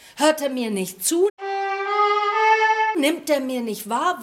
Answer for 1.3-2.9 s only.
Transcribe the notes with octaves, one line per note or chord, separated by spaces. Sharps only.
G4
G#4
A4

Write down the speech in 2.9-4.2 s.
Nimmt er mir nicht wahr?